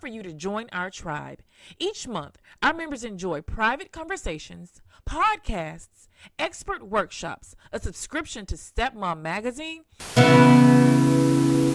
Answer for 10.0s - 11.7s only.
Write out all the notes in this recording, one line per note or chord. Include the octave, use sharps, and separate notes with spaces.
C#3 E3 B3